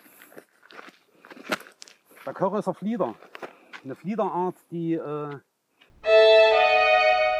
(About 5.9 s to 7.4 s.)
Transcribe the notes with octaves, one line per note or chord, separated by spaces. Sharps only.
A4 E5 A5
D#5 F#5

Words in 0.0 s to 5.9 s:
Der Körre ist ein Flieder. Eine Fliederart, die äh,